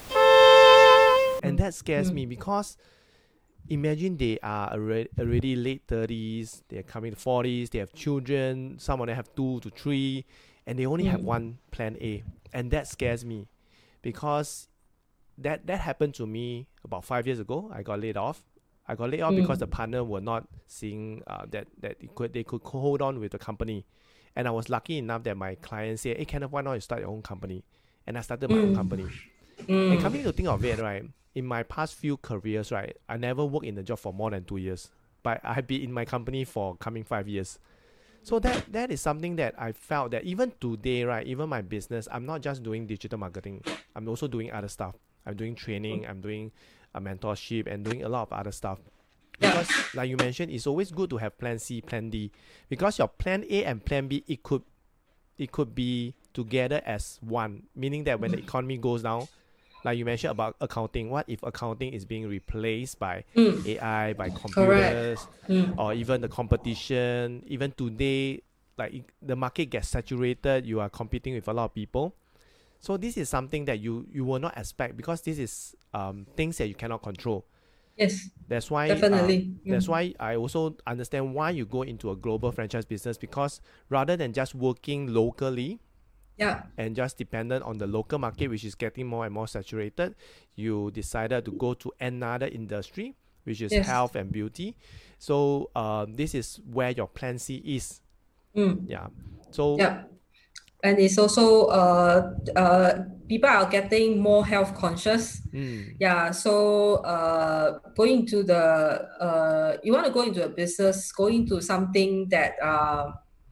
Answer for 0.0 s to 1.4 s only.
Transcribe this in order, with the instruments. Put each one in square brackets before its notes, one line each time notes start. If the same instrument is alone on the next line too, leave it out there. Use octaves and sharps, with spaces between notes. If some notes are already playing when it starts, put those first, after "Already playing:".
[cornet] A4 [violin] C5